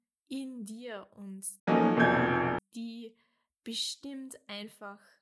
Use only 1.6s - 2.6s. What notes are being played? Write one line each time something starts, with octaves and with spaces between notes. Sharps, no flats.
F3 F#3 A3 A#3 C#4 D#4
F1 A#1 F2 B2 G6 G#6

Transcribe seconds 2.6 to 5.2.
die bestimmt einfach